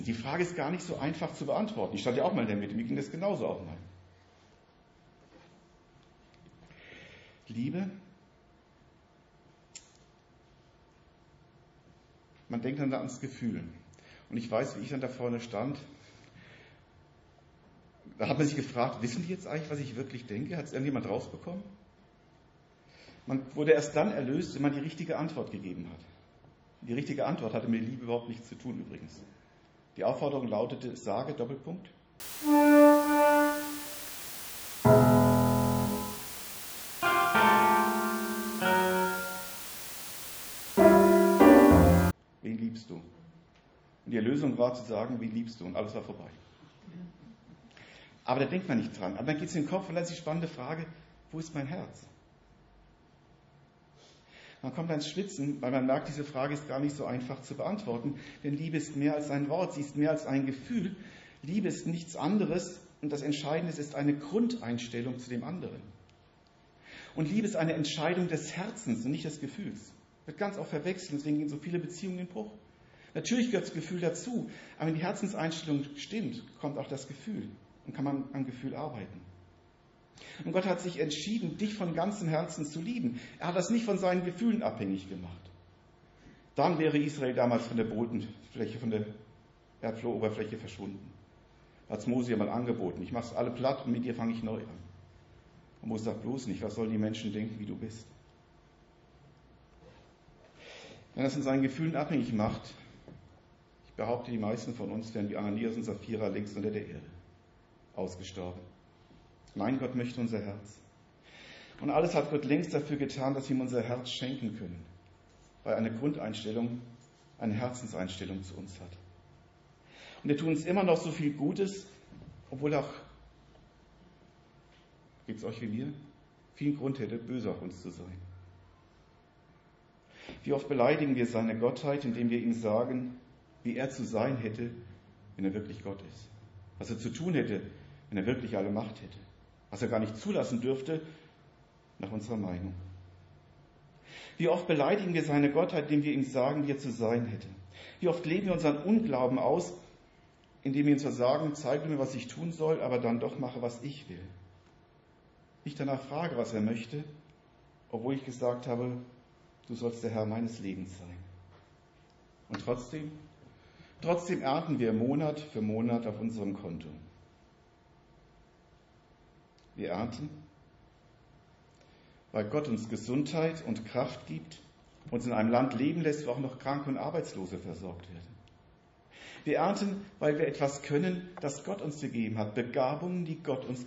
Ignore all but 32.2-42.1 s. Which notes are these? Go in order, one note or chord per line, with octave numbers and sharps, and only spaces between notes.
D4
D4
E1
F4 G4 F5
G#3 A3 F4 G4 A4 A#4
F#3 A#4
G3 E4 F4
A#3 B3 C#4 D4 G4 B4
F2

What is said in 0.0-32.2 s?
Die Frage ist gar nicht so einfach zu beantworten. Ich stand ja auch mal in der Mitte, mir ging das genauso auch mal. Liebe Man denkt dann da ans Gefühl. Und ich weiß, wie ich dann da vorne stand. Da hat man sich gefragt, wissen die jetzt eigentlich, was ich wirklich denke? Hat es irgendjemand rausbekommen? Man wurde erst dann erlöst, wenn man die richtige Antwort gegeben hat. Die richtige Antwort hatte mit Liebe überhaupt nichts zu tun übrigens. Die Aufforderung lautete, sage Doppelpunkt,